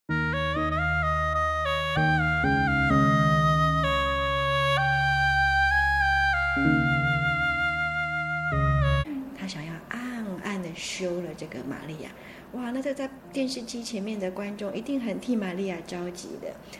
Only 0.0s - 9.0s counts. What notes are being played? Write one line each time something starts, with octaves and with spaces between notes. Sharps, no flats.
D#2 D#3 A#4
C#5
D#2 D#3 D#5
D#5
F5
D#5
D#5
C#5
D#2 D#3 G5
F5
C#2 C#3 G5
F5
C#2 C#3 D#5
C#5
G5
G#5
G5
F5
C#3
D#2 D#3
C#2 C#3 D#5
C#5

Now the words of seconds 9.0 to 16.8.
他想要暗暗的休了这个玛利亚。哇，那这在电视机前面的观众一定很替玛利亚着急的，